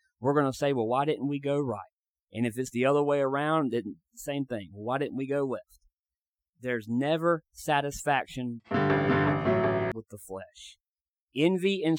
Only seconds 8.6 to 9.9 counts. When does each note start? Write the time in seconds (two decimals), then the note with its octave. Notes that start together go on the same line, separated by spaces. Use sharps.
8.71 G2 D3 G3
8.90 A1
9.08 G2 D3 G3
9.27 A1
9.45 A2 F#3
9.64 A1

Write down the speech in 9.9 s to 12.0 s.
with the flesh. Envy and